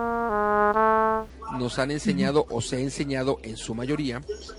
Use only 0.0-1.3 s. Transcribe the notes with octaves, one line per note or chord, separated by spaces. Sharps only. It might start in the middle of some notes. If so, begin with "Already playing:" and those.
Already playing: A#3
G#3
A3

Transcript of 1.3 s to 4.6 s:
nos han enseñado o se ha enseñado en su mayoría